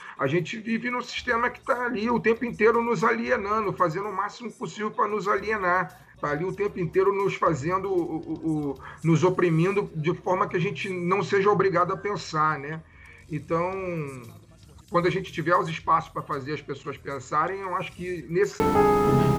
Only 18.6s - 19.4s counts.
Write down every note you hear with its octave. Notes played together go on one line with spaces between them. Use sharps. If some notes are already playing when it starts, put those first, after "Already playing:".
Already playing: F2 D3 G3 A4
G#4
C#2 C3 E3 G3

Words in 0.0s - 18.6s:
A gente vive num sistema que está ali o tempo inteiro nos alienando, fazendo o máximo possível para nos alienar. Está ali o tempo inteiro nos fazendo, o, o, o, nos oprimindo de forma que a gente não seja obrigado a pensar, né? Então, quando a gente tiver os espaços para fazer as pessoas pensarem, eu acho que nesse